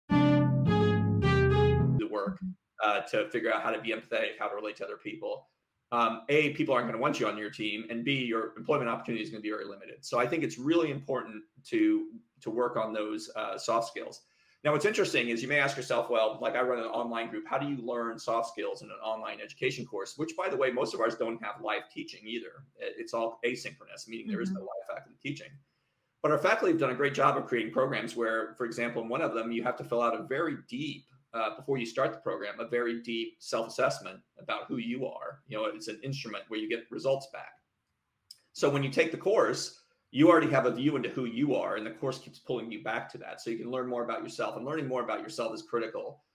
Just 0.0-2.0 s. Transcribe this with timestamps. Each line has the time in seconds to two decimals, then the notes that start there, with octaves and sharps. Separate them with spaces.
0.11 C3 F3 G#3 D4
0.67 G#2 F3 A3 C#4 G#4
1.24 E2 C3 E3 G3 G4
1.51 G#4
1.79 C3 E3 A3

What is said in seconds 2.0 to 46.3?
the work mm-hmm. uh, to figure out how to be empathetic, how to relate to other people. Um, a, people aren't going to want you on your team, and B, your employment opportunity is going to be very limited. So I think it's really important to to work on those uh, soft skills. Now, what's interesting is you may ask yourself, well, like I run an online group, how do you learn soft skills in an online education course? Which, by the way, most of ours don't have live teaching either. It's all asynchronous, meaning there is mm-hmm. no live faculty teaching. But our faculty have done a great job of creating programs where, for example, in one of them, you have to fill out a very deep, uh, before you start the program, a very deep self assessment about who you are. You know, it's an instrument where you get results back. So when you take the course, you already have a view into who you are and the course keeps pulling you back to that. So you can learn more about yourself and learning more about yourself is critical